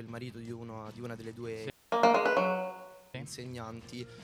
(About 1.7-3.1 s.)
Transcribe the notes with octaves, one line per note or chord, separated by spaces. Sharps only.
A#3
A#3
G#3
B4
F#3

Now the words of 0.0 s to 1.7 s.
il marito di, uno- di una delle due Sì.